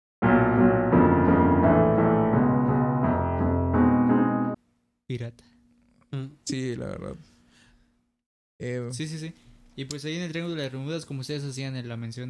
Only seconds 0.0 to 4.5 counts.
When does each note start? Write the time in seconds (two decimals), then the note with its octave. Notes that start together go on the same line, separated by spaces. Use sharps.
0.22 B1 A#2 F#3
0.57 B1 A#2 F#3
0.92 G1 F2 C#3 F3 A#3
1.27 G1 F2 C#3 F3 A#3
1.63 A#1 A2 E3 A3
1.97 A#1 A2 E3 A3
2.33 C#2 B2 G#3
2.68 C#2 B2 G#3
3.03 F1 F2 C3
3.38 F1 F2 C3
3.73 B2 G#3 C4 D#4
4.09 B2 G#3 C4 D#4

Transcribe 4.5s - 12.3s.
pirata. Mm. Sí, la verdad. Eh, Sí, sí, sí. Y pues ahí en el Triángulo de las Bermudas, como ustedes hacían en la mención